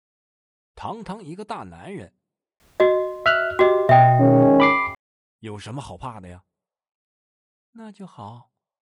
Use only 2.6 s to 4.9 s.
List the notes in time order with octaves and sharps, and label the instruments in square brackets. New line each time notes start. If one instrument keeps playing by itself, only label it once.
[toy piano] F#4 D#5
[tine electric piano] E5 F6 F#6
[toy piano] F#4 D#5 [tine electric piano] G4
[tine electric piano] B2 D#5 [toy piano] E5 G5
[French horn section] D#3 G#3 C#4
[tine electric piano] B5 D6 C7